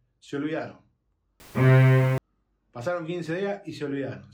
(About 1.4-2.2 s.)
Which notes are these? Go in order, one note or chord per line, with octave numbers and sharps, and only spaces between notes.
C3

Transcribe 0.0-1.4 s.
Se olvidaron.